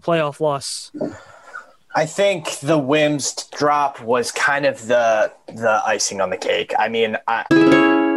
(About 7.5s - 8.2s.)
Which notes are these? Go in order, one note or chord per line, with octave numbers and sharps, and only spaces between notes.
E4
G#4
E5
C#4
C#5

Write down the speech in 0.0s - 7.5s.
playoff loss? I think the Wims drop was kind of the the icing on the cake. I mean, I,